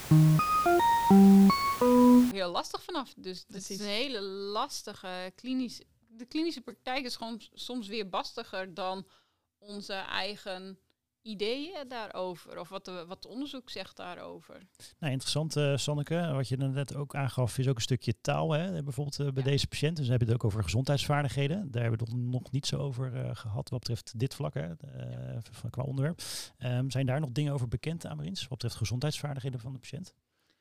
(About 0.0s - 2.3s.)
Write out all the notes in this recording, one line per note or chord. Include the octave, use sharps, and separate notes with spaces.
D#3
D#6
F4
A#5
G3
C#6
B3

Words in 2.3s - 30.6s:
er heel lastig vanaf. Dus het Precies. is een hele lastige klinische... De klinische praktijk is gewoon soms weer bastiger dan onze eigen ideeën daarover. Of wat, de, wat het onderzoek zegt daarover. Nou, interessant, eh Sanneke. Wat je net ook aangaf, is ook een stukje taal. Hè? Bijvoorbeeld eh, bij Ja. deze patiënt. Dus dan heb je het ook over gezondheidsvaardigheden. Daar hebben we het nog niet zo over eh, gehad wat betreft dit vlak, hè? van, qua onderwerp. Ehm, zijn daar nog dingen over bekend, Amarins, wat betreft gezondheidsvaardigheden van de patiënt?